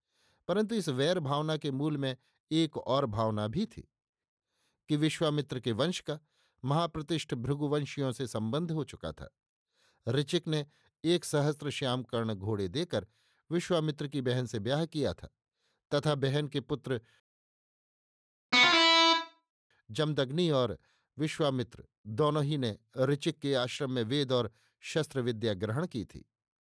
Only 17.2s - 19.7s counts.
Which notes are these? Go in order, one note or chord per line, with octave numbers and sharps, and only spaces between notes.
B3
F4
E4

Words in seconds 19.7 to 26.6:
जमदग्नि और विश्वामित्र दोनों ही ने ऋचिक के आश्रम में वेद और शस्त्र विद्या ग्रहण की थी।